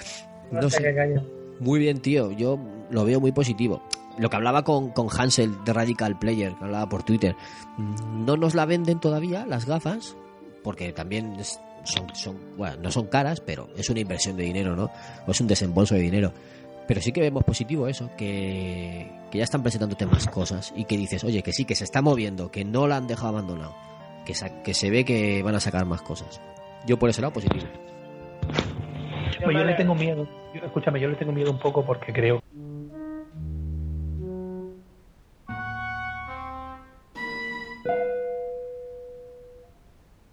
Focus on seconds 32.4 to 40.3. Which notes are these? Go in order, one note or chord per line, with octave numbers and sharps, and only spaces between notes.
D3
D#4
D#2
F#3
D1 A2 A#3 F#5 C#6
C4
A#3 B5
B4 F5